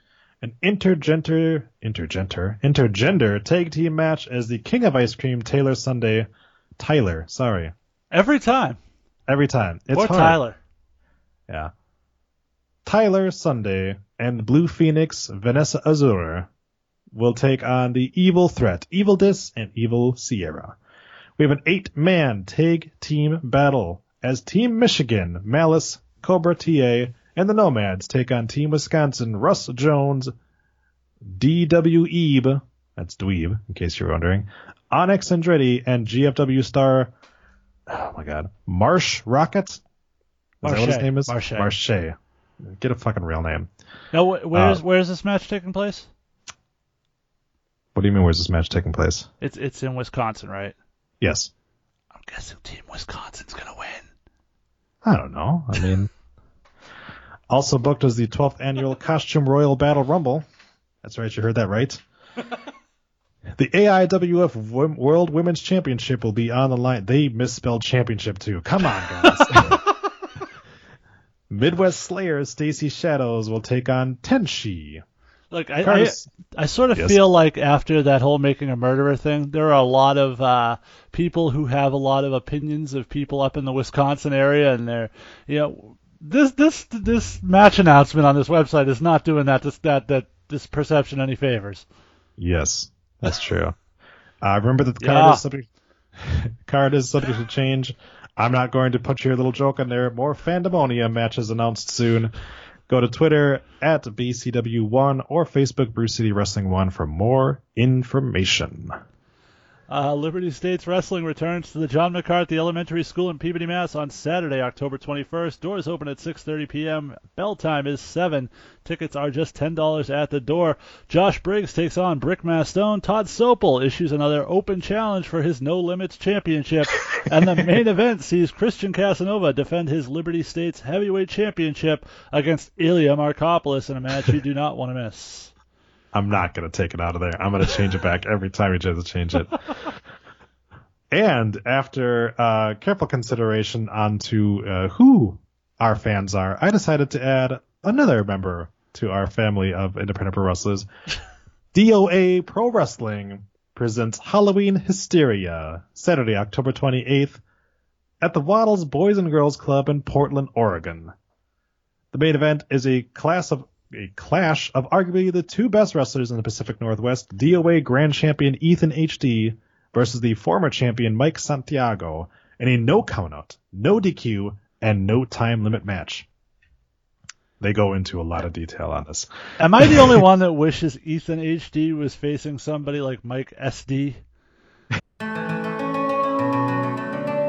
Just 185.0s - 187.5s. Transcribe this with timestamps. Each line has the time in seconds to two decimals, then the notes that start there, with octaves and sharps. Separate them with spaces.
185.20 A3
185.35 E3
185.49 E3
185.64 A3
185.79 C#4
185.94 C#4
186.09 C#4
186.23 E4
186.39 B2
186.53 B2
186.68 F#3
186.83 A3
186.97 A3
187.13 D3
187.27 D4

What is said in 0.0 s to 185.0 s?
an intergender, intergender, intergender tag team match as the King of Ice Cream Taylor Sunday, Tyler, sorry, Every time. every time. It's hard. Tyler. Yeah. Tyler Sunday and Blue Phoenix Vanessa Azura will take on the Evil Threat, Evil Dis, and Evil Sierra. We have an eight-man tag team battle as Team Michigan, Malice, Cobra TA, and the Nomads take on Team Wisconsin, Russ Jones, DW Ebe, that's Dweeb, in case you're wondering, Onyx Andretti, and GFW star, oh my god, Marsh Rocket? Is that what his name is? Marche. Marche. Get a fucking real name. Now, wh- where's Uh, where's this match taking place? What do you mean, where's this match taking place? It's it's in Wisconsin, right? Yes. I'm guessing Team Wisconsin's gonna win. I don't know. I mean, also booked as the 12th annual Costume Royal Battle Rumble. That's right, you heard that right. the AIWF World Women's Championship will be on the line. They misspelled championship too. Come on, guys. Midwest Slayer Stacy Shadows will take on Tenshi. Look, I, I, Curtis- I sort of Yes. feel like after that whole making a murderer thing, there are a lot of uh, people who have a lot of opinions of people up in the Wisconsin area, and they're, you know, this this this match announcement on this website is not doing that this that that this perception any favors. Yes, that's true. Uh, remember that the card Yeah. is subject card is subject to change. I'm not going to put your little joke in there. More Fandemonia matches announced soon. Go to Twitter at BCW1 or Facebook Brew City Wrestling 1 for more information. Uh, Liberty States Wrestling returns to the John McCarthy Elementary School in Peabody, Mass. on Saturday, October 21st. Doors open at 6:30 p.m. Bell time is 7. Tickets are just $10 at the door. Josh Briggs takes on Brick Mastone. Todd Sople issues another open challenge for his No Limits Championship. and the main event sees Christian Casanova defend his Liberty States Heavyweight Championship against Ilya Markopoulos in a match you do not want to miss. I'm not going to take it out of there. I'm going to change it back every time he tries to change it. and after uh, careful consideration onto uh, who our fans are, I decided to add another member to our family of independent pro wrestlers. DOA Pro Wrestling presents Halloween Hysteria, Saturday, October 28th, at the Waddles Boys and Girls Club in Portland, Oregon. The main event is a class of a clash of arguably the two best wrestlers in the Pacific Northwest, DOA Grand Champion Ethan HD versus the former champion Mike Santiago in a no countout, no DQ, and no time limit match. They go into a lot of detail on this. Am I the only one that wishes Ethan HD was facing somebody like Mike SD?